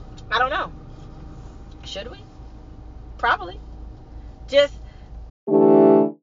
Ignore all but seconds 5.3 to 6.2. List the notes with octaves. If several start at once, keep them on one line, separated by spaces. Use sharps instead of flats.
D3 E3 A3 D4 G4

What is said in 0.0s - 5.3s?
I don't know. Should we? Probably. Just,